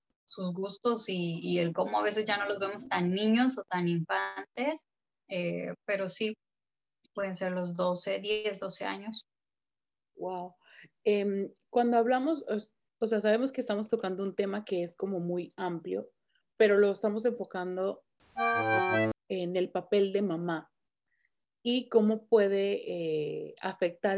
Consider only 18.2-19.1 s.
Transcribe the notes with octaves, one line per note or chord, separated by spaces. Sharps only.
A#3 G5
A2
F#3
A2 E5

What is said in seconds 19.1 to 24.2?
en el papel de mamá y cómo puede eh, afectar